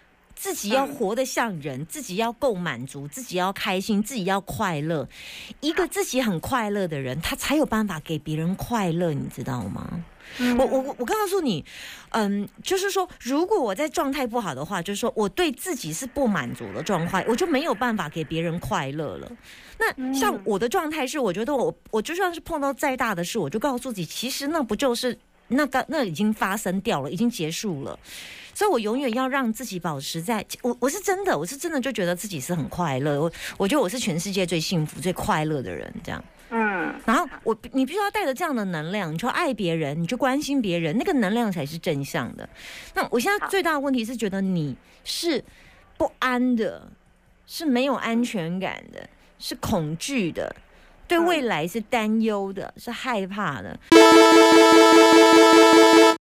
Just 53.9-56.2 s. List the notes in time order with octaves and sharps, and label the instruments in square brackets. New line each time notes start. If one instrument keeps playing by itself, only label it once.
[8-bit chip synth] E4 A4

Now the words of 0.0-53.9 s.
自己要活得像人，自己要够满足，自己要开心，自己要快乐。一个自己很快乐的人，他才有办法给别人快乐，你知道吗？我我我我告诉你，嗯，就是说，如果我在状态不好的话，就是说我对自己是不满足的状态，我就没有办法给别人快乐了。那像我的状态是，我觉得我我就算是碰到再大的事，我就告诉自己，其实那不就是那个那已经发生掉了，已经结束了。所以我永远要让自己保持在，我我是真的，我是真的就觉得自己是很快乐，我我觉得我是全世界最幸福、最快乐的人，这样。嗯，然后我你必须要带着这样的能量，你就爱别人，你就关心别人，那个能量才是正向的。那我现在最大的问题是觉得你是不安的，是没有安全感的，是恐惧的，对未来是担忧的，是害怕的。